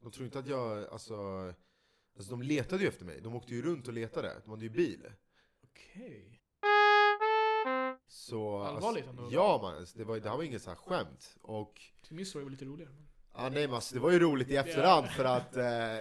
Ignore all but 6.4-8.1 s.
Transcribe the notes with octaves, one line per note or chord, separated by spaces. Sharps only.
G#4
A4
C4